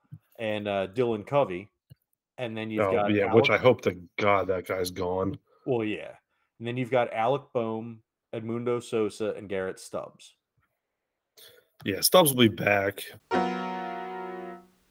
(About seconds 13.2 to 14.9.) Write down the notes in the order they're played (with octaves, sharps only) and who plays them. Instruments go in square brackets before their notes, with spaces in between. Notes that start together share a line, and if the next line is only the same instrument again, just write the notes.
[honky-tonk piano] F#3 B3 F4 F#4 A#4